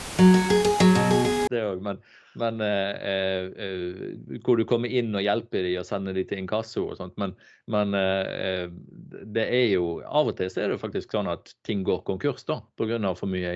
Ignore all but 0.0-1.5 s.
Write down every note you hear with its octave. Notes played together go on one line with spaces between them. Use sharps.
F#3
F#4
G#4
G#4
F#3
B2
G#4
G#4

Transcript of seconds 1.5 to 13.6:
det òg, men, men eh, eh, hvor du kommer inn og hjelper dem og sender dem til inkasso og sånt. Men, men eh, det er jo av og til så er det faktisk sånn at ting går konkurs da, pga. for mye